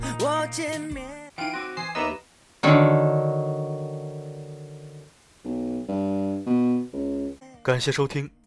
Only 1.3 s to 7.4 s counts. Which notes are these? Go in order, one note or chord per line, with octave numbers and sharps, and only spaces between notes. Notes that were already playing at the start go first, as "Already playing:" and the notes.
E3 D#4 F4 G5 D7 D#7
C4 F#4 C6 D6 E6
E3 C5 G#5 D#6 C7
D#2 B3 D#5 E5 A#5 B5 D6 E6
D3 D#3 F#3
B1
G2
B2
C#2